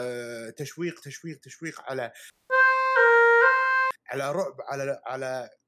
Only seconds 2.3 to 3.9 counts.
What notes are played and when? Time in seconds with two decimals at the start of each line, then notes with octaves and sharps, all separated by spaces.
2.52 C5
2.97 A#4
3.42 C5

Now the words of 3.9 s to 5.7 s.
على رعب على على